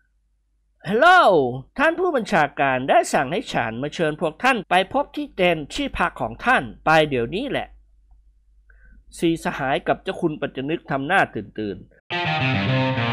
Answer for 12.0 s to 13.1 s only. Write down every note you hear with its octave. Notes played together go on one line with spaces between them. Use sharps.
F3
D#3
C3
G2
C3
A#2